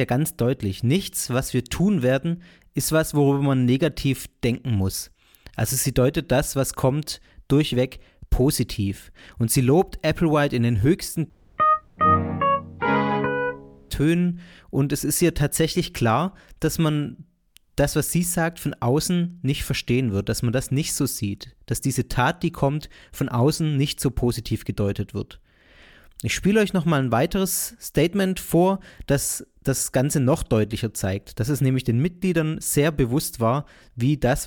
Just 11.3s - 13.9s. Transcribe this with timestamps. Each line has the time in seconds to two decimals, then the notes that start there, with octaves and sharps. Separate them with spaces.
11.60 D#5
12.00 F#2 D#3 A#3 D#5
12.41 C#5
12.82 C#3 G#3 C#4 G#4 A#4 B4
13.24 B4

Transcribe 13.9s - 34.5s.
Tönen und es ist ihr tatsächlich klar, dass man das, was sie sagt, von außen nicht verstehen wird, dass man das nicht so sieht, dass diese Tat, die kommt, von außen nicht so positiv gedeutet wird. Ich spiele euch nochmal ein weiteres Statement vor, das das Ganze noch deutlicher zeigt, dass es nämlich den Mitgliedern sehr bewusst war, wie das,